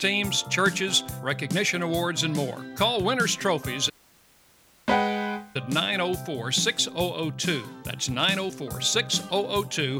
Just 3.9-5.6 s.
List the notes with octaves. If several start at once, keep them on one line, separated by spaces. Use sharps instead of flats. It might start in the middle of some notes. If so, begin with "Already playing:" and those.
G#3 B4 F#5 G5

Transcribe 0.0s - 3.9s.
teams, churches, recognition awards, and more. Call Winners Trophies